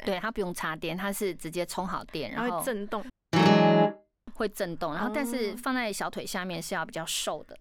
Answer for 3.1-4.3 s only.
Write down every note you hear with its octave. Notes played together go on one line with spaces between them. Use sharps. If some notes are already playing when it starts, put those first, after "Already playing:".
E3 F#3 G#3 A3 D4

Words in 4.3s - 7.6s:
会震动，然后但是哦放在小腿下面是要比较瘦的。